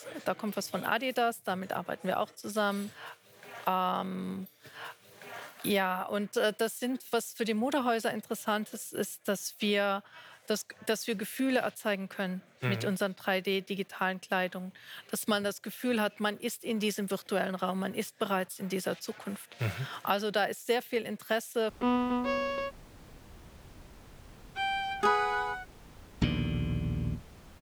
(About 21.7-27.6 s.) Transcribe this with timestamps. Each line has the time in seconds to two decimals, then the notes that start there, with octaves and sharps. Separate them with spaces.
21.81 B3
22.25 C#5
24.56 G5
25.03 G#4 B4 F#5
26.21 A#1 D#2 B2 D3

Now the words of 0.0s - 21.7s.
da kommt was von Adidas, damit arbeiten wir auch zusammen. Ähm, ja, und äh, das sind, was für die Modehäuser interessant ist, ist, dass wir dass, dass wir Gefühle erzeugen können mhm. mit unseren 3D-digitalen Kleidungen. Dass man das Gefühl hat, man ist in diesem virtuellen Raum, man ist bereits in dieser Zukunft. Mhm. Also da ist sehr viel Interesse.